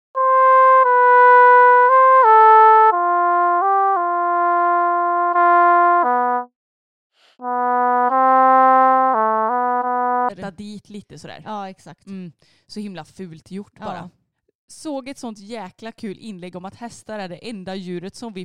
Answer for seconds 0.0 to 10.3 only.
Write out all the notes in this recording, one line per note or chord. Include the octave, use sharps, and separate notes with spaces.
C5
B4
C5
A4
F4
G4
F4
F4
B3
B3
C4
A3
B3
B3